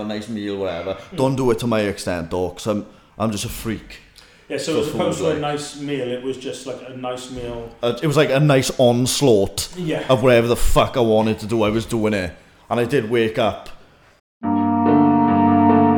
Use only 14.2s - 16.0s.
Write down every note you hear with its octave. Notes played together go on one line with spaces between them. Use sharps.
G2 A#3
D3 A3
G2
D3 A3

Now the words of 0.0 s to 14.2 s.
nice meal, whatever. Hmm. Don't do it to my extent, though, because I'm, I'm just a freak. Yeah, so for as opposed to a nice meal, it was just like a nice meal. Uh, it was like a nice onslaught Yeah. of whatever the fuck I wanted to do. I was doing it, and I did wake up.